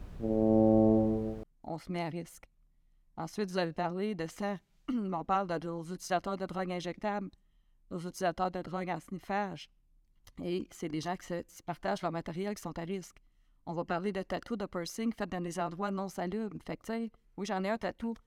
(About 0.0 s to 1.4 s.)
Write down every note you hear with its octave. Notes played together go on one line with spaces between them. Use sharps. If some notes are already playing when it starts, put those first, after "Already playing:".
A2